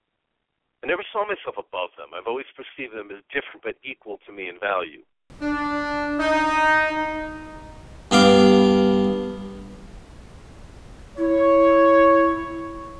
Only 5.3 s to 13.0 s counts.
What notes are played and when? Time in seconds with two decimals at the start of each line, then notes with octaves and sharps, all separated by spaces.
5.41 D4
6.19 D#4
8.11 G2 B3 F5 D6
11.18 E4 C#5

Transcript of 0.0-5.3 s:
I never saw myself above them. I've always perceived them as different but equal to me in value.